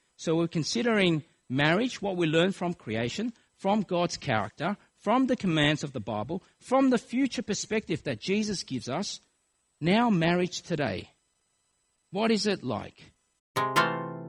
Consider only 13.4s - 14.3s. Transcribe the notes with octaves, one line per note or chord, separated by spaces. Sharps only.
C3 G#3
E3 A3 C4 F4 A4 F5